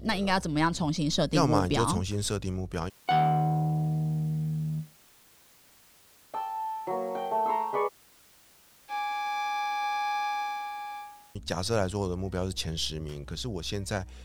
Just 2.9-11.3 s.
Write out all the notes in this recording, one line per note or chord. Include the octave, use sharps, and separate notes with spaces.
D#2 F#5
G5 A5 E6
F#3 A#3
G5
A3
A#5 C6 C#6 E6
G#3 B4 D5 C#6
G#5 D6